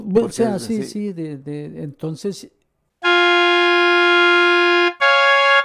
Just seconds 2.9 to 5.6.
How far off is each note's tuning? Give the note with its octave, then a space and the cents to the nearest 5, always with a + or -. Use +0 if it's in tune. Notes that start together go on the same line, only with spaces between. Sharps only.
F4 +5 G#5 +0
C#5 +0 F5 +0 G#5 +0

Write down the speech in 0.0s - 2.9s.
Bueno, o sea, sí, sí, de, de- entonces,